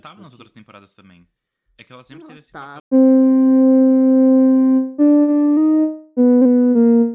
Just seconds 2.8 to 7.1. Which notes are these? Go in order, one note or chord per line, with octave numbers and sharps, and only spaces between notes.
C4
D4
D4
D#4
B3
C4
B3
A#3